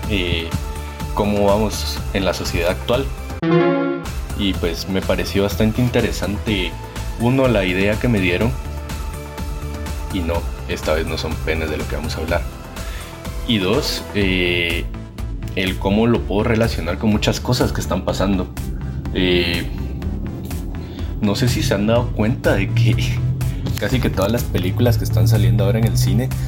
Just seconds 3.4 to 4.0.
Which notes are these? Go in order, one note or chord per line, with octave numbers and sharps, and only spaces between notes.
E3
F4
C#4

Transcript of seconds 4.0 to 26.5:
Y pues me pareció bastante interesante uno la idea que me dieron y no, esta vez no son penes de lo que vamos a hablar. Y dos, eh, el cómo lo puedo relacionar con muchas cosas que están pasando. Eh, no sé si se han dado cuenta de que casi que todas las películas que están saliendo ahora en el cine,